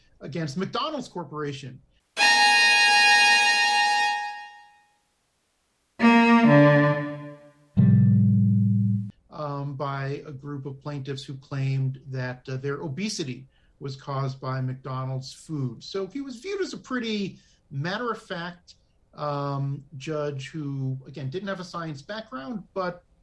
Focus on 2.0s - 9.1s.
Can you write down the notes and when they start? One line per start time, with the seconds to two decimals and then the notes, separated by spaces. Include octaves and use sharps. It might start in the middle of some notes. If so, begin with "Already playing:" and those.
2.17 G#5 A#5
6.01 A#3
6.47 D3
7.77 A2 C3 F3 G3